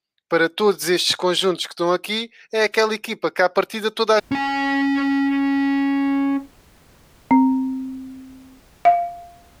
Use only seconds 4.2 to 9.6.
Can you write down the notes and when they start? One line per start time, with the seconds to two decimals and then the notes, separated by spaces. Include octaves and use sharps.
4.31 C#4 G#5
7.31 C4
8.85 F5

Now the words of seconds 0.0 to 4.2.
para todos estes conjuntos que estão aqui, é aquela equipa que à partida toda a